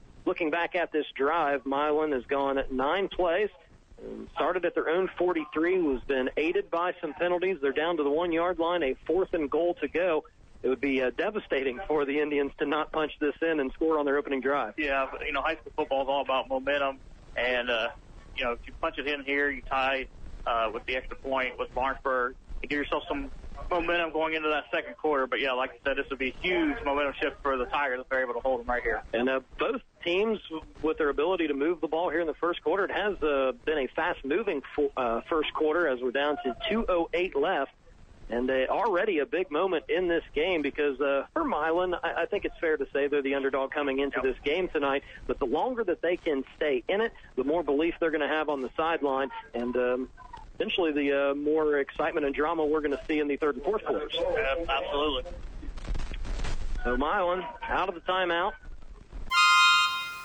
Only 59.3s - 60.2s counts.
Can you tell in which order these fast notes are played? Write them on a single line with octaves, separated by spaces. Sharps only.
C6 F6 D#6